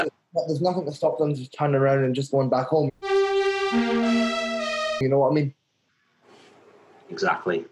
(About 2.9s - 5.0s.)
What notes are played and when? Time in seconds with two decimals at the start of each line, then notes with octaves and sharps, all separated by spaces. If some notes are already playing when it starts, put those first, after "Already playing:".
3.01 G4
3.33 G4
3.70 A#3
4.01 E5
4.57 D#5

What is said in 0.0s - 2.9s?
the, there's nothing to stop them just turning around and just going back home.